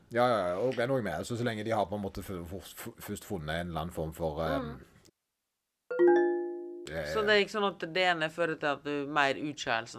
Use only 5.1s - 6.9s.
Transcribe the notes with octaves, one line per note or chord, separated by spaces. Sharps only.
B4
F4
D4
D#5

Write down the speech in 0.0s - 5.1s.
Ja, ja, ja, og det er noe med. Så, så lenge de har på en måte først funnet en eller annen form for eh, eh, Mm.